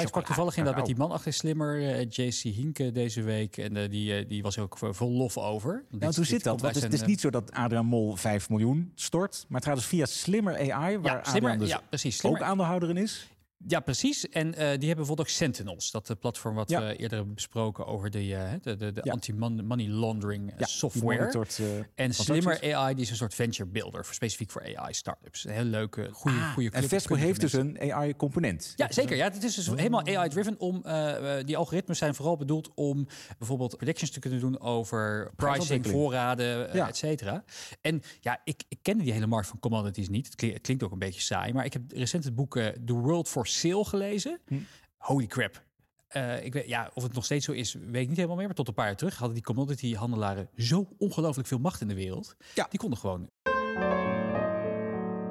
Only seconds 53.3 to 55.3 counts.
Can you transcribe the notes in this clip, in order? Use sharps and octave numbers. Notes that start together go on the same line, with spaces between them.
A3 C5
F#3
D5
C#5
A2
D5
A2 D#5
A3
F#3